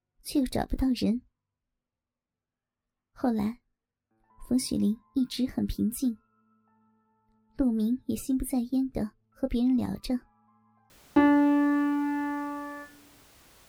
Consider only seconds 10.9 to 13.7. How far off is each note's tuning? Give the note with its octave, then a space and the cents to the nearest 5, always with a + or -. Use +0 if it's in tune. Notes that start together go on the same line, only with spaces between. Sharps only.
D4 -30